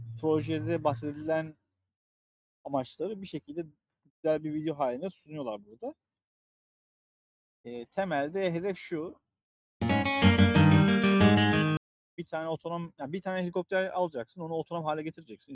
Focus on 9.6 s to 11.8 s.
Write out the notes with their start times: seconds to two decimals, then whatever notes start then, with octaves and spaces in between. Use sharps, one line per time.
9.81 A#2
9.89 G#2 C#4
10.05 C#4
10.22 G2 A#3
10.38 G2 A#3
10.55 G2 D#3
10.71 G3
10.88 A#3
11.04 G3
11.20 G#2 G#3
11.37 G#3
11.53 D#3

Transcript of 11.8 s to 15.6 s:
Bir tane otonom, yani bir tane helikopter alacaksın, onu otonom hale getireceksin.